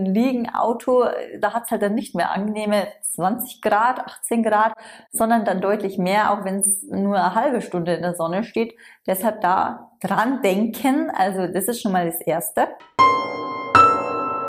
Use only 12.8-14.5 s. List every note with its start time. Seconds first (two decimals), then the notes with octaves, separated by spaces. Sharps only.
12.99 C6
13.75 E6